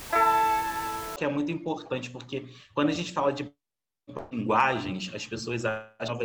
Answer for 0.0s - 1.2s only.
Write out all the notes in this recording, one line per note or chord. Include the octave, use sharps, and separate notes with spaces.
E4 A4 A5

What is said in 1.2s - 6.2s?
que é muito importante, porque quando a gente fala de linguagens, as pessoas acham que